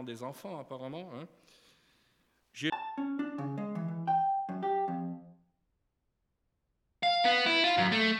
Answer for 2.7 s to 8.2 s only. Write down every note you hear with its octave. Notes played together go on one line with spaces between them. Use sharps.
A5
C#4
D4
C#3
G#3
E3
E3
G5
F#2
G4
F2
F5
B3
E4
F4
F#2
A3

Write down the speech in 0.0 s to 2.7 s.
des enfants apparemment. Hein. J'ai